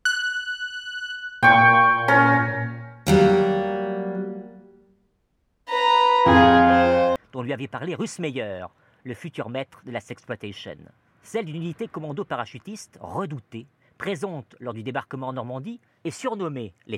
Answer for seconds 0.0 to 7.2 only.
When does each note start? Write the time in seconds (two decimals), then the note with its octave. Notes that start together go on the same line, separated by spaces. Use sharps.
0.05 F#6
1.43 A#2 G5 C#6
2.08 C#4 A#4
3.07 F#3 G3 A#3
5.68 B4 A#5
6.26 F2 F4 G#4
6.67 C5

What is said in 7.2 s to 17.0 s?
dont lui avait parlé Russ Meyer, le futur maître de la sexploitation. Celle d'une unité commando parachutiste redoutée, présente lors du débarquement en Normandie et surnommée les